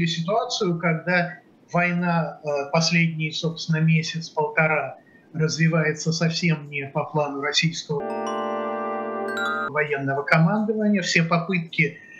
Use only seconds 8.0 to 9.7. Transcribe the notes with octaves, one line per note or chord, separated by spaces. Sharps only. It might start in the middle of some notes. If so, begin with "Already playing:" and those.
Already playing: A#2 A3 D4 G4
A#5
C6
G6
F6
D#6